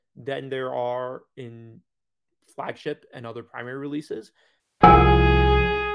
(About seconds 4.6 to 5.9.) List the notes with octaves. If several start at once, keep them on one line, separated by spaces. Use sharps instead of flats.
C2 F3 E4 G#4 A#4 G#5